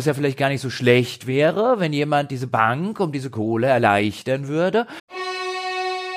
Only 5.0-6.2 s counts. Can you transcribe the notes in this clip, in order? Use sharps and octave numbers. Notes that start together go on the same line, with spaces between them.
F#4